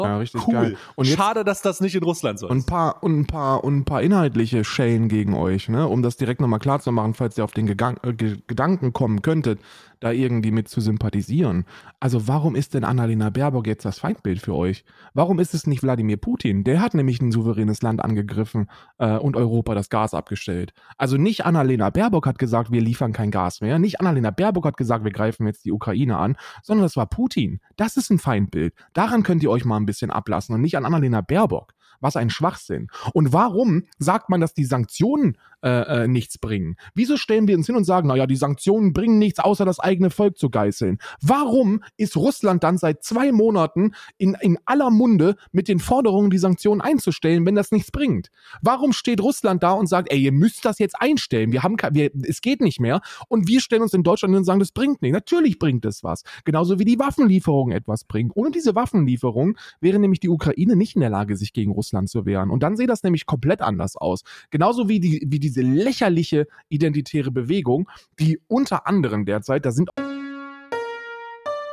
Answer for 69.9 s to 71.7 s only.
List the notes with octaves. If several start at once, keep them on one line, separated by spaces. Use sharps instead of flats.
C#4
A#4
D5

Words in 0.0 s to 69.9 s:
Ja, richtig cool. geil. Und Schade, dass das nicht in Russland so ist. Und ein paar, und ein paar, und ein paar inhaltliche Schellen gegen euch, ne? um das direkt nochmal klar zu machen, falls ihr auf den Gegang äh, Gedanken kommen könntet da irgendwie mit zu sympathisieren. Also warum ist denn Annalena Baerbock jetzt das Feindbild für euch? Warum ist es nicht Wladimir Putin? Der hat nämlich ein souveränes Land angegriffen äh, und Europa das Gas abgestellt. Also nicht Annalena Baerbock hat gesagt, wir liefern kein Gas mehr. Nicht Annalena Baerbock hat gesagt, wir greifen jetzt die Ukraine an, sondern das war Putin. Das ist ein Feindbild. Daran könnt ihr euch mal ein bisschen ablassen und nicht an Annalena Baerbock. Was ein Schwachsinn. Und warum sagt man, dass die Sanktionen äh, äh, nichts bringen? Wieso stellen wir uns hin und sagen, naja, die Sanktionen bringen nichts, außer das eigene Volk zu geißeln? Warum ist Russland dann seit zwei Monaten in, in aller Munde mit den Forderungen, die Sanktionen einzustellen, wenn das nichts bringt? Warum steht Russland da und sagt, ey, ihr müsst das jetzt einstellen, wir haben wir, es geht nicht mehr und wir stellen uns in Deutschland hin und sagen, das bringt nichts. Natürlich bringt es was. Genauso wie die Waffenlieferung etwas bringt. Ohne diese Waffenlieferung wäre nämlich die Ukraine nicht in der Lage, sich gegen Russland zu wehren. Und dann sieht das nämlich komplett anders aus. Genauso wie die, wie die diese lächerliche identitäre Bewegung, die unter anderem derzeit, da sind